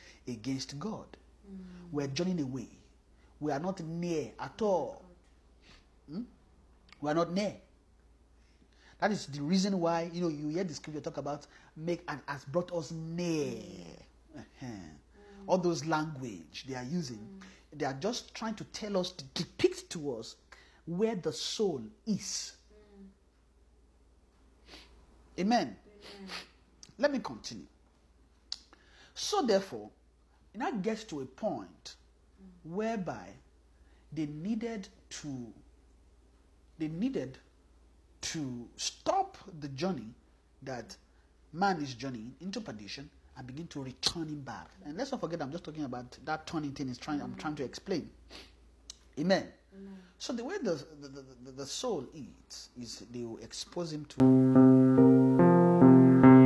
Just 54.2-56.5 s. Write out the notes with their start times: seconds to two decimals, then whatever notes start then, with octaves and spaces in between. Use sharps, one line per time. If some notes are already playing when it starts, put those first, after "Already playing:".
Already playing: C3
54.55 C3
54.98 C3 A#4
55.39 F3
55.81 C3
56.23 C3